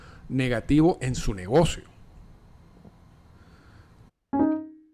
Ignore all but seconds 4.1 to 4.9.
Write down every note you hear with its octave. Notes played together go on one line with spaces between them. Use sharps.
C#4
D#4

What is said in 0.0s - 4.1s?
negativo en su negocio.